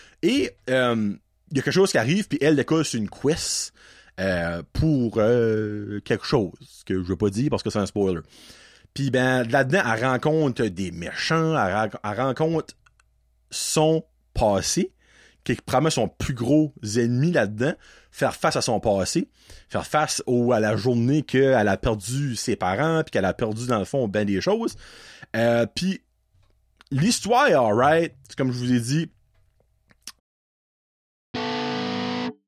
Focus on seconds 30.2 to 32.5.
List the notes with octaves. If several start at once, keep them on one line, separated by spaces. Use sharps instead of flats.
B3 A4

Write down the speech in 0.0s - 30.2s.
Et euh, il y a quelque chose qui arrive, puis elle décolle sur une quest euh, pour euh, quelque chose que je veux pas dire parce que c'est un spoiler. Puis ben là-dedans, elle rencontre des méchants, elle rencontre son passé qui promet son plus gros ennemi là-dedans, faire face à son passé, faire face au, à la journée qu'elle a perdu ses parents, puis qu'elle a perdu dans le fond ben des choses. Euh, puis l'histoire est alright, comme je vous ai dit,